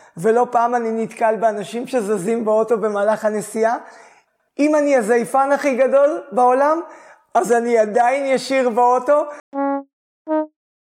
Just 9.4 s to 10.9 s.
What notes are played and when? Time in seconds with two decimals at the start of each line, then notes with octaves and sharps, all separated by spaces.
9.54 C#4
10.29 D#4